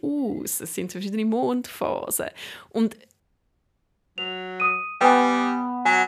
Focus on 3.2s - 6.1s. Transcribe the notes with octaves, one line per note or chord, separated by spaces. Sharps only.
F#3 F7
D#6 D#7
G3 B3 G5 G#5
F#3 G#5